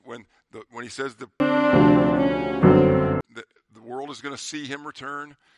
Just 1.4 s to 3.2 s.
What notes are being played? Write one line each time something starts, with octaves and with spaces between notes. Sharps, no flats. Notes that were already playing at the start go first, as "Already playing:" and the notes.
Already playing: D3 C4 D4
D2 C3 F3
C#4
G1 F#2 D3 F#3 C4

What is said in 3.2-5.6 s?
the, the world is going to see him return.